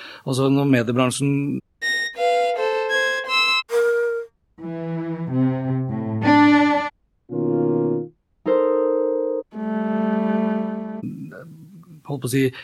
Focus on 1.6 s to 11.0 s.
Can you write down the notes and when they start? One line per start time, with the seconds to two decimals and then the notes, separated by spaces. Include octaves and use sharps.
1.83 A#6
2.15 B4 F5
2.57 A4 C5
2.90 C5 G#6
3.27 C6 E6
3.71 A#4
4.61 E3
5.30 C3
5.88 A2
6.24 D4
7.31 B2 D#3 A#3 C#4 F4
8.46 D#4 A4 A#4 C5
9.56 G3 A3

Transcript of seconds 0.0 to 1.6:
Altså når mediebransjen